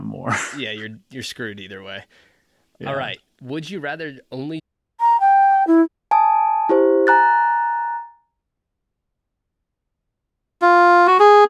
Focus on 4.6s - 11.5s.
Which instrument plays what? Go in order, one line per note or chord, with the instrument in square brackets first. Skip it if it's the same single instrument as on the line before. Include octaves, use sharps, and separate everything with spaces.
[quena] A#5
G5
E4
[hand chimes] G#5 A5 D#6
E4 G4 C5
G#5 A#5 F#6 A6
[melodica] F4
F#4
G#4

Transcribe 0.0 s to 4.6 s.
more. yeah, you're you're screwed either way. Yeah. All right. Would you rather only